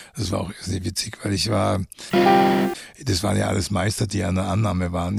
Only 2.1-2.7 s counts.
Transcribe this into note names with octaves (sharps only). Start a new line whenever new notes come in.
G3 C4 D#4 F4
G4